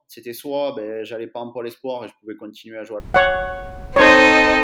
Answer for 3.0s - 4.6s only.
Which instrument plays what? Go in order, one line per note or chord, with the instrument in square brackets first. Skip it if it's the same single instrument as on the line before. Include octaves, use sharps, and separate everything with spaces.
[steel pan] C#5 F#5
[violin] C4 D#4 [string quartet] A4 D#5 [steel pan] C5 C#5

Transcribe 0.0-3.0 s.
C'était soit ben, j'allais pas en pôle espoir et je pouvais continuer à jouer à